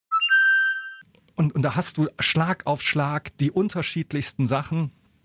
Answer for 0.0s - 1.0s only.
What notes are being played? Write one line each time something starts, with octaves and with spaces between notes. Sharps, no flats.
E6
F7
G6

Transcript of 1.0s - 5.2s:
und, und da hast du Schlag auf Schlag die unterschiedlichsten Sachen.